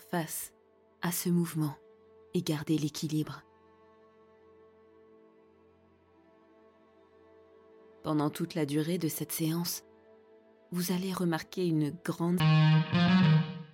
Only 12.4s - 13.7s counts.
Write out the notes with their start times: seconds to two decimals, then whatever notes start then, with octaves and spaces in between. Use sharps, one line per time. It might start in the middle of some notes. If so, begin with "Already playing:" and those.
Already playing: D#3
12.94 F3
13.08 F#3
13.22 D#3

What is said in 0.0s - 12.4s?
face à ce mouvement et garder l'équilibre? Pendant toute la durée de cette séance, vous allez remarquer une grande